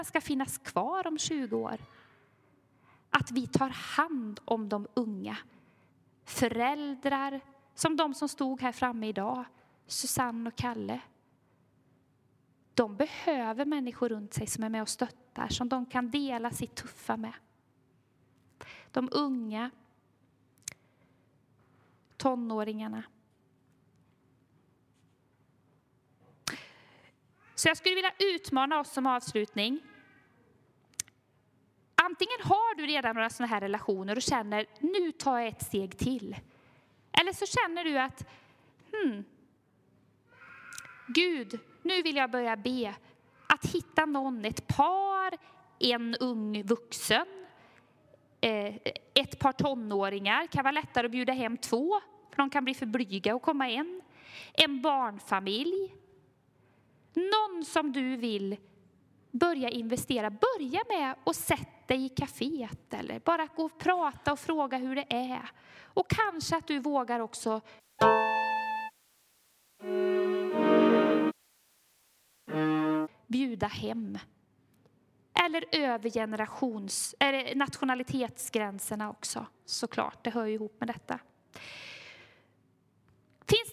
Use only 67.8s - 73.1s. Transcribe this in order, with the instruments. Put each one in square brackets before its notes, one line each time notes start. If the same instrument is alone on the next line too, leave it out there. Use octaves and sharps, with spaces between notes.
[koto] A3 [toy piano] C5 A#5 [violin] A5
[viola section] G#3 F#4
D#3 F#3 G#3 A#3 D4 D#4
D#3